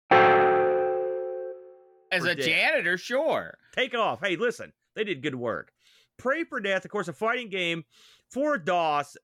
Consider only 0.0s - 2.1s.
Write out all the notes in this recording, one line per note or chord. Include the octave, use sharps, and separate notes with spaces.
F#4 A4 C5 G5